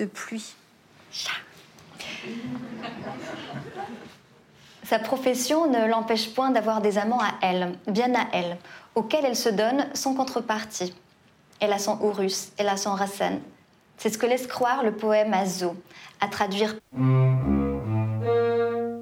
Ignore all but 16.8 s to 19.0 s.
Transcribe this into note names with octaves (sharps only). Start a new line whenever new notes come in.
C3
C#2
A2
A#3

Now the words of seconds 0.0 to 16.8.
de pluie. Sa profession ne l'empêche point d'avoir des amants à elle, bien à elle, auxquels elle se donne sans contrepartie. Elle a son Horus, elle a son Rassen. C'est ce que laisse croire le poème Azo, à traduire